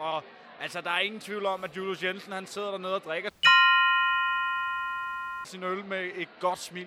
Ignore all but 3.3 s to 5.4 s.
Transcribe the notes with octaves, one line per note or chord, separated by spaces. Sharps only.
C6 F6 A#6 D#7 F#7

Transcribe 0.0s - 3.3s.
Og altså, der er ingen tvivl om, at Julius Jensen han sidder dernede og drikker